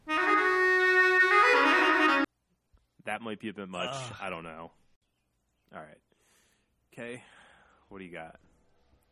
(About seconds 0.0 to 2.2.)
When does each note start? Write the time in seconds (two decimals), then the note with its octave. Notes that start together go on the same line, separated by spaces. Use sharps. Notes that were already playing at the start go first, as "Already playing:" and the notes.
0.08 D#4
0.18 F#4
0.27 G#4
0.36 F#4
1.19 F#4
1.31 G#4
1.43 B4
1.54 C#4
1.64 D#4
1.73 F#4
1.82 D#4
1.91 F#4
1.99 D#4
2.07 C#4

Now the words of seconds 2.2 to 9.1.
That might be a bit much. Ugh. I don't know. All right. Okay. What do you got?